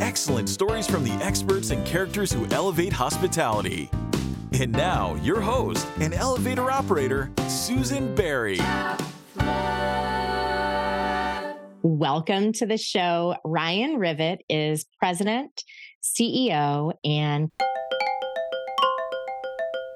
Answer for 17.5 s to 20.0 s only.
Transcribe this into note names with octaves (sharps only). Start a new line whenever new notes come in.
C5 G5
E5
C5
G#5
G5
C5
E5
C5
G5
C#6
C5 C6
E5
C5
G5
C5
E5
C5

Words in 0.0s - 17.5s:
excellent stories from the experts and characters who elevate hospitality. And now, your host and elevator operator, Susan Berry. Welcome to the show. Ryan Rivett is president, CEO, and